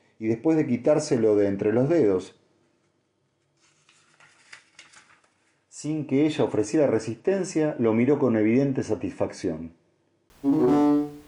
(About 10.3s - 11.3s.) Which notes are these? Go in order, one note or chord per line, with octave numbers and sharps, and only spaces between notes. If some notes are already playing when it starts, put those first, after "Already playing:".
C#3
D#3
B2
D3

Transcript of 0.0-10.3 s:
Y después de quitárselo de entre los dedos, sin que ella ofreciera resistencia, lo miró con evidente satisfacción.